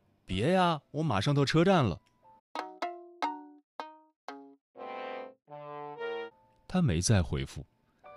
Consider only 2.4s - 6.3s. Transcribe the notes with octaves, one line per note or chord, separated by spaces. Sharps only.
F#3 D#4
F4 E5 F5
D4 F#4 A#5
D#4
C#3
G2 B2 A3 B3 C4
D3
A2 A#4